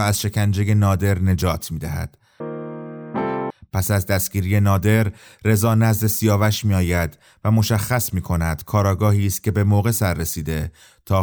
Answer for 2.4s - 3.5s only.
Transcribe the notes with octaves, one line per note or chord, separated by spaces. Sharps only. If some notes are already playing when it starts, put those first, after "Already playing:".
Already playing: D#3 A#3 F4 C5
C3 G3 C4 F4 A4